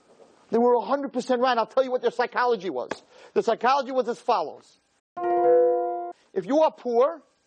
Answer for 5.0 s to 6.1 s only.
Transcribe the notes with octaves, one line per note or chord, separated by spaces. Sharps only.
F4
A#4
F5
B4
F5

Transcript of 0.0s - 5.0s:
They were 100% right. I'll tell you what their psychology was. The psychology was as follows.